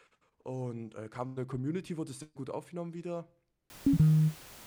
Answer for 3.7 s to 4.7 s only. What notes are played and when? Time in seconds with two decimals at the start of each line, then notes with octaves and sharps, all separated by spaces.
3.86 C#4
3.93 E3
3.99 D#3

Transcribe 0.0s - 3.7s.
Und äh, kam eine Community, wurde sehr gut aufgenommen wieder.